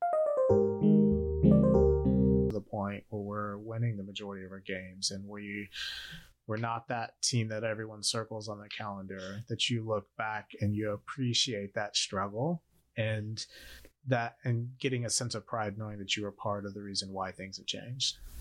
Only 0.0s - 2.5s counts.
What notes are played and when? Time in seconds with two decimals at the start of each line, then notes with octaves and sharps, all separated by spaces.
0.02 F5
0.13 D#5
0.26 D5
0.37 C5
0.49 G#2 G4 A#4
0.81 D#3 G#3
1.11 D#2
1.43 D3 F3 G#3 C4
1.51 D5
1.63 C5
1.74 D2 G4 A#4
2.05 C3 G3 C4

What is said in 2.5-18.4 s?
the point where we're winning the majority of our games and we we're not that team that everyone circles on the calendar that you look back and you appreciate that struggle and that and getting a sense of pride knowing that you were part of the reason why things have changed